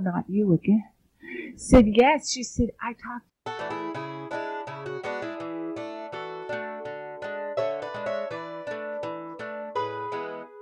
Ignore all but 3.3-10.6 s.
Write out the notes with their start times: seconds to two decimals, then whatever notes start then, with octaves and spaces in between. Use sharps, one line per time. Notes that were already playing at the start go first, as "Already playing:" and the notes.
3.46 F#4 A4
3.59 E3 A3 D4
3.70 E4 G#4
3.94 C#3 E4 G#4
4.31 G#3 B3 D4 E4
4.67 C#3 E4
4.86 F#4
5.03 G#3 B3 D4 F#4
5.22 E4 G#4
5.40 E3
5.76 A3 D4
6.12 E3 F#4 A4
6.49 A3 D4
6.85 D3
7.22 G#3 D4
7.57 D3 C#5 E5
7.82 B4 D5
7.94 G#3 D4
8.06 C#5 E5
8.31 E3 B4 D5
8.67 A3 D4
9.03 E3
9.39 A3 D4
9.76 A2 G#4 B4
10.12 E3 G#3 B3